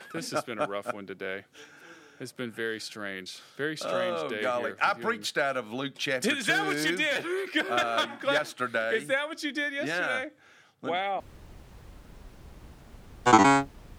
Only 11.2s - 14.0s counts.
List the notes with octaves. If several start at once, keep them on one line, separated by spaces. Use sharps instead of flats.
B2
A2
G2
C#3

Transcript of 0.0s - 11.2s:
This has been a rough one today. It's been very strange. Very strange oh day. golly! here I you preached out of Luke chapter Did, is that what you did? uh, yesterday. Is that what you did yesterday? Let- wow.